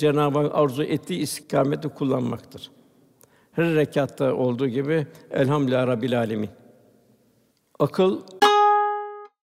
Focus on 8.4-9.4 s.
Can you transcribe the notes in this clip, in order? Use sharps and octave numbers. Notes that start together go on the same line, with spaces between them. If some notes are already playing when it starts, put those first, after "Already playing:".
G#4 G#5 C6 D#6